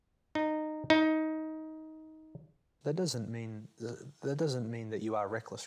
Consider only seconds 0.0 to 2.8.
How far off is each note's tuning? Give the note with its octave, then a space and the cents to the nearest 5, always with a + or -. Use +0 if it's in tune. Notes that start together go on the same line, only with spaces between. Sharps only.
D#4 -15
D#4 +15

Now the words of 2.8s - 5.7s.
That doesn't mean that doesn't mean that you are reckless.